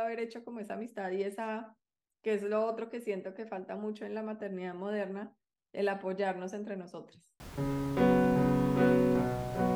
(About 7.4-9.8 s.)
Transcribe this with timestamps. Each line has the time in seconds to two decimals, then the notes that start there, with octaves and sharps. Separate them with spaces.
7.57 C#3
7.97 F#3 B3 F#4
8.36 C#3
8.76 F#3 B3 F#4
9.15 B2
9.55 F#3 B3 F#4